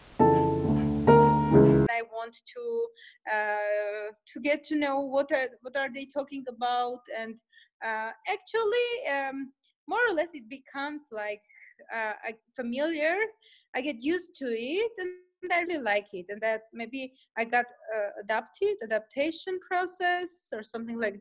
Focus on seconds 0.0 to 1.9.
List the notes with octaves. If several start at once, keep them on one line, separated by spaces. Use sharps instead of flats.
F2 C#3 E3 A4 A5
D2 D3
D2 D3 A#4 A#5
C#2 C#3 E3